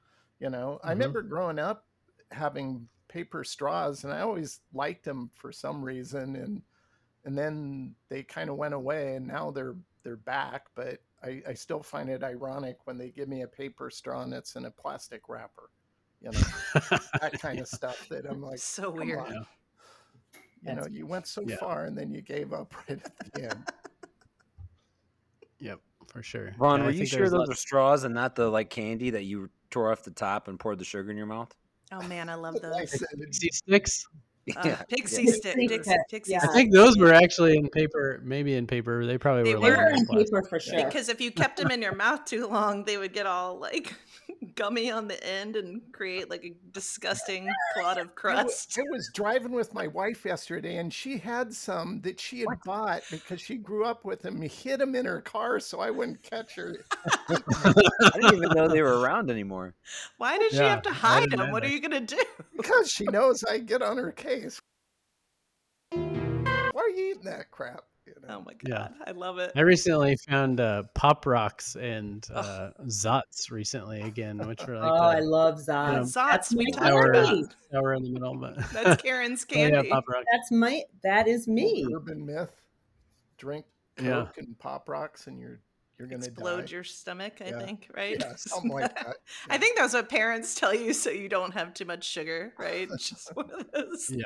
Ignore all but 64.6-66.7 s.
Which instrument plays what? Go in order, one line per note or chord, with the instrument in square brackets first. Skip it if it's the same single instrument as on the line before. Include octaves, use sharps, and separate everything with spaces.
[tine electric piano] D#2 E4 [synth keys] F4
[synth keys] B2 A#3
[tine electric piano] B4 B5 [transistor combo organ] C5 [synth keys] C6 D6